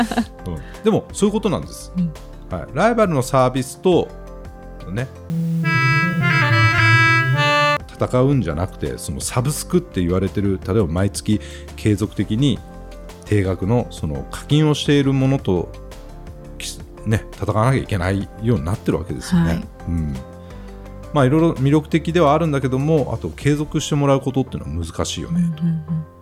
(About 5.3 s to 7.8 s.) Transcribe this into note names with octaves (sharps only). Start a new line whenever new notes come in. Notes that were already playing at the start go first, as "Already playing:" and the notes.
Already playing: E3
D3 E4
B2
C3
D3
F3
E3
C3 F4
D3 E4
B2 D4
A2 E4
G#2
F4
A2 E4
B2
B2
C3
D3 D4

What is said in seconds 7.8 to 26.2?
戦うんじゃなくて、そのサブスクって言われてる、例えば毎月継続的に定額のその課金をしているものと、きね、戦わなきゃいけないようになってるわけですよね。はいうんまあ、いろいろ魅力的ではあるんだけども、あと継続してもらうことっていうのは難しいようんうん